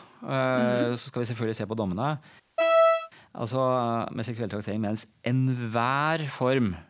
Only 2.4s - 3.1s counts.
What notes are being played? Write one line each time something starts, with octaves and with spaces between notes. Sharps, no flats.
E5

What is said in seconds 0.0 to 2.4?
mm. så skal vi selvfølgelig se på dommene.